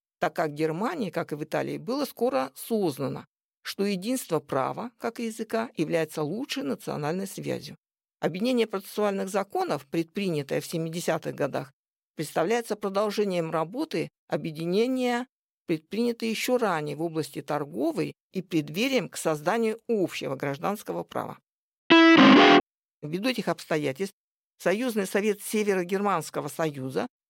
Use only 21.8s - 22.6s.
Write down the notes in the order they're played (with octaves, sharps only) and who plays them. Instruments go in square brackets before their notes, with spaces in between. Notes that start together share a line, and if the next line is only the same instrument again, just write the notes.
[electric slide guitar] E4
G#3 C4 C#4 D#4
D4 F#4 G#4 C#5 F5 G5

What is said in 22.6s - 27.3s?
Ввиду этих обстоятельств Союзный совет Северо-Германского союза